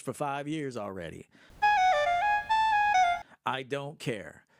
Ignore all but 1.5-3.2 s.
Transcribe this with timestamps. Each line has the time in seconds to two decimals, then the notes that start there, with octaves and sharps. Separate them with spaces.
1.63 G#5
1.77 F#5
1.93 D5
2.06 F5
2.22 G#5
2.50 A5
2.72 G#5
2.94 F#5
3.03 F5